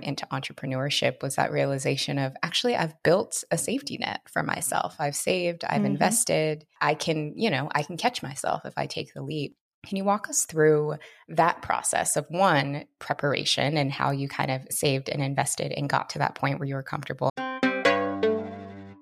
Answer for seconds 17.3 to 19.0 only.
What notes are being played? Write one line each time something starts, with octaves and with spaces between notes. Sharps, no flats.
C4
G3 C4
G2 B4 C#5
A3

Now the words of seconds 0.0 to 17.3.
into entrepreneurship? Was that realization of actually, I've built a safety net for myself. I've saved, I've mm-hmm. invested. I can, you know, I can catch myself if I take the leap. Can you walk us through that process of one, preparation and how you kind of saved and invested and got to that point where you were comfortable?